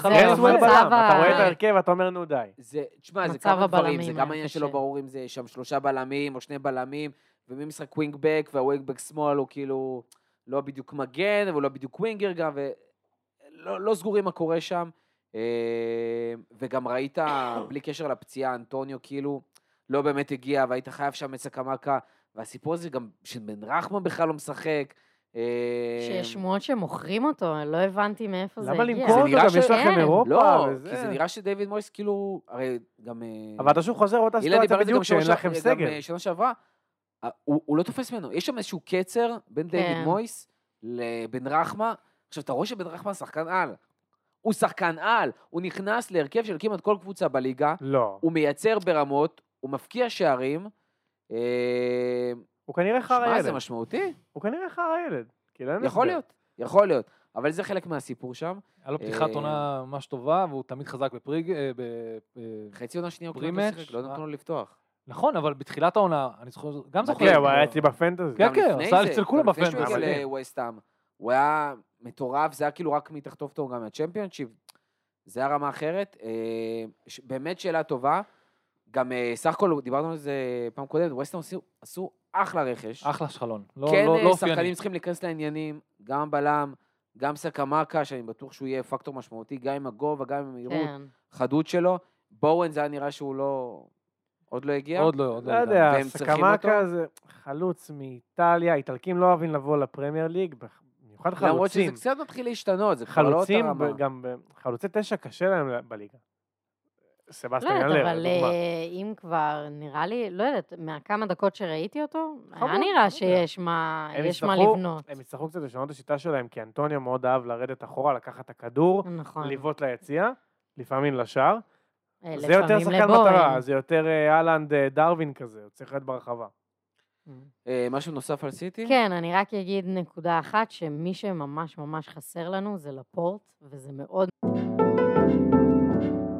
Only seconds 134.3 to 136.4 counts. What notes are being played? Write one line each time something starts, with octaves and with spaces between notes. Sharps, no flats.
A2 F#3 B3
A2 F#3 B3 A4
B4
E2 D3 G3 C4 E4 A4
E2 D3 G3 C4 E4 A4
A2 F#3 A3 D4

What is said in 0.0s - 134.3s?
קרסוול מצב בלם, אתה רואה את ההרכב, אתה אומר, נו די. זה, תשמע, זה כמה דברים, זה גם העניין שלו קשה. ברור אם זה שם שלושה בלמים או שני בלמים, ומי משחק wing back, וה wing back שמאל הוא כאילו לא בדיוק מגן, והוא לא בדיוק winger גם, ולא לא סגורים מה קורה שם. אה, וגם ראית, בלי קשר לפציעה, אנטוניו כאילו לא באמת הגיע, והיית חייב שם את סקמקה, והסיפור הזה גם שבן רחמן בכלל לא משחק. אה, שיש שמועות שמוכרים אותו, לא הבנתי מאיפה זה למה הגיע. למכור זה אותו? נראה גם יש לכם. אירופה לא, וזה. כי זה נראה שדייוויד מויס כאילו, הרי גם... אה, אבל אתה שוב חוזר אותה סיטואציה גם בדיוק שאין שנה- לכם גם, סגל. אה, שנה שעברה. אה, הוא לא תופס ממנו. יש שם איזשהו קצר בין דיוויד כן. מויס לבן רחמה. עכשיו, אתה רואה שבן רחמה שחקן על. הוא שחקן על. הוא נכנס להרכב של כמעט כל קבוצה בליגה. לא. הוא מייצר ברמות, הוא מפקיע שערים. אה, הוא כנראה חרא שמע, ילד. זה משמעותי. הוא כנראה חרא ילד. כאילו, אין יכול. להיות, יכול להיות. אבל זה חלק מהסיפור שם. היה לו פתיחת אה, עונה ממש טובה, והוא תמיד חזק בפריג... אה, ב- חצי עונה שנייה הוא כמעט לא שיחק, לא? נתנו לו לפתוח. נכון, אבל בתחילת העונה, אני זוכר, גם זוכר. כן, הוא היה אצלי בפנטזי. כן, כן, לפני עשה אצל כולם גם לפני שהוא בפנטזי. הגיע מדהים. לווסטהאם. הוא היה מטורף, זה היה כאילו רק מתחתוב אותו גם מהצ'מפיונשיפ. זה היה רמה אחרת. אה, באמת שאלה טובה. גם אה, סך הכל, דיברנו על זה פעם קודמת, ווסטהאם עשו, עשו אחלה רכש. אחלה שחלון. לא כן, לא- לא אופייני. שחקנים צריכים להיכנס לעניינים, גם בלם, גם סקמקה, שאני בטוח שהוא יהיה פקטור משמעותי, גם עם הגובה, גם עם המהירות, כן. חדות שלו. בואוין זה היה נראה שהוא לא... עוד לא הגיע. עוד לא, עוד לא לא. יודע, סקמקה? זה חלוץ מאיטליה, איטלקים לא אוהבים לבוא לפרמייר ליג, במיוחד למרות שזה חלוצים. קצת מתחיל להשתנות, זה כבר לא אותה חלוצים, רמה. ב- גם חלוצי תשע קשה להם בליגה. לא סבסטיאן יודעת, ילר, אבל. אה, אם כבר, נראה לי, לא יודעת, מהכמה דקות שראיתי אותו, היה לא נראה. שיש מה הם יש מה לבנות. הם יצטרכו קצת לשנות את השיטה שלהם, כי אנטוניו מאוד אהב לרדת אחורה, לקחת את הכדור, נכון. לבעוט ליציע, לפעמים לשער. אה, זה יותר שחקן. מטרה, זה יותר אה, אהלנד אה, דרווין כזה, הוא צריך להיות ברחבה. אה, משהו נוסף על סיטי? כן, אני רק אגיד נקודה אחת, שמי שממש ממש חסר לנו זה לפורט, וזה מאוד